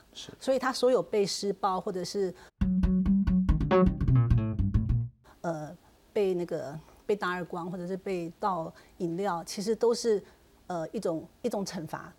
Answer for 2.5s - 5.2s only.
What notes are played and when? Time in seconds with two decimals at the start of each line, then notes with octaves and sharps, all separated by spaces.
2.61 F#3
2.83 F#3
3.06 G3
3.27 F#3
3.49 D#3
3.61 D3
3.71 F#3
3.86 D#3
4.01 D3
4.08 C3
4.15 A#2
4.30 A#2
4.37 A2
4.59 G2
4.74 A2
4.89 A#2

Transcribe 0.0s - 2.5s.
是，所以他所有被施暴，或者是